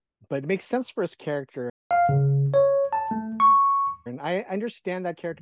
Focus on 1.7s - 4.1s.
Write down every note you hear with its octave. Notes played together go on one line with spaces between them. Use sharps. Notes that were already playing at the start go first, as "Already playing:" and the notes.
F5
C#3
C#5
A5
A3
C#6